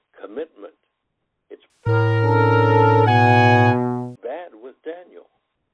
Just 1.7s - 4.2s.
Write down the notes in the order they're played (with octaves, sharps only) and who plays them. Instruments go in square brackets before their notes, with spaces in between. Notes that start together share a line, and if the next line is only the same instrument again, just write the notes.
[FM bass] A2 [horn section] A#4
[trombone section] C#4 D4 A4
[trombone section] B2 [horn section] F#5 G#5